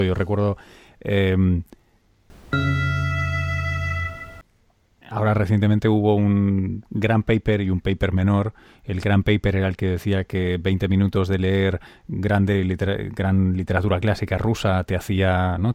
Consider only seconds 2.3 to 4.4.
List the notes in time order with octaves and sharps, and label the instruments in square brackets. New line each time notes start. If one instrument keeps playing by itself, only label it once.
[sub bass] F2 [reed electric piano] C#3 [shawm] E5 [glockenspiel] F6